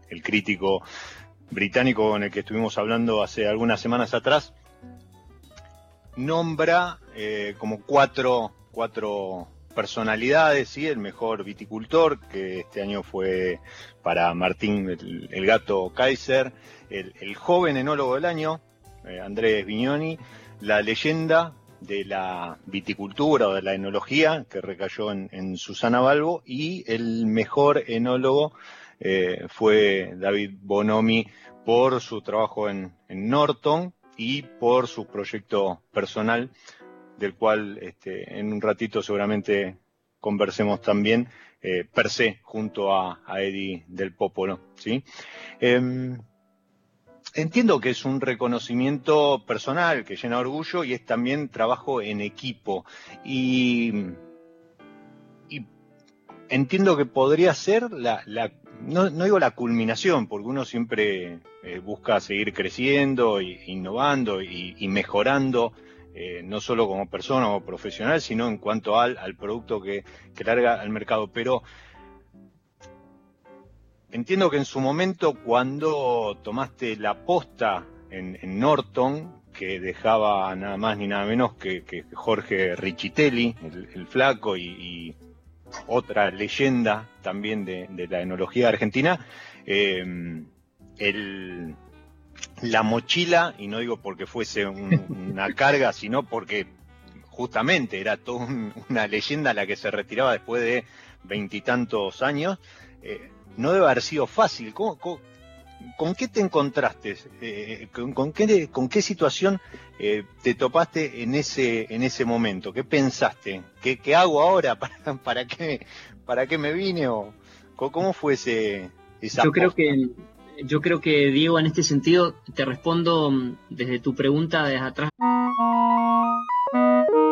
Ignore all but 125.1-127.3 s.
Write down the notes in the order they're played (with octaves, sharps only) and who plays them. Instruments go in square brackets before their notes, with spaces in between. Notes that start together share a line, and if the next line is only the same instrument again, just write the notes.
[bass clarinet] B3 [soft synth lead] A#5
[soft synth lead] C#6
[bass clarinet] A#3
[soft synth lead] B5
B5
C#6
D#6
B5
C#5
[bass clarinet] B3 [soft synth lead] D#5
[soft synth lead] G#4
[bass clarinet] D#4 [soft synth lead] A#4